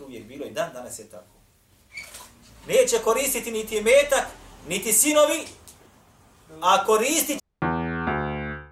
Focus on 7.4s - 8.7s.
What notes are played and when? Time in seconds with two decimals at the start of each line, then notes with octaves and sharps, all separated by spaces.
7.62 E2
8.07 D2